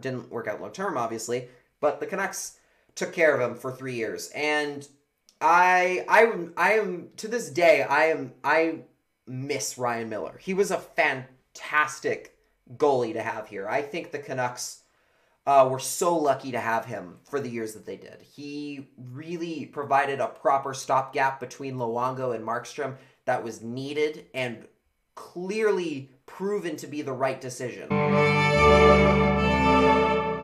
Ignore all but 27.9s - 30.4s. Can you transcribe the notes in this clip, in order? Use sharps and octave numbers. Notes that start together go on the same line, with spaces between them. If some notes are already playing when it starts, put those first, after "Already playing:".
Already playing: G2 D3 G3
A4 D5
D2 D3 G3
D2 C3 E3 G3 A4 D5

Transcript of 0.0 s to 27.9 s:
Didn't work out long term, obviously. But the Canucks took care of him for three years, and I I I am to this day I am I miss Ryan Miller. He was a fantastic goalie to have here. I think the Canucks uh, were so lucky to have him for the years that they did. He really provided a proper stopgap between Luongo and Markstrom that was needed and clearly proven to be the right decision.